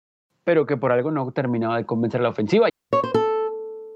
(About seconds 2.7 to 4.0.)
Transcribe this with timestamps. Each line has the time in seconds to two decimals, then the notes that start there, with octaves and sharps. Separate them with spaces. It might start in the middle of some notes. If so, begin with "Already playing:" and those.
2.93 C#5
3.04 C5
3.14 A4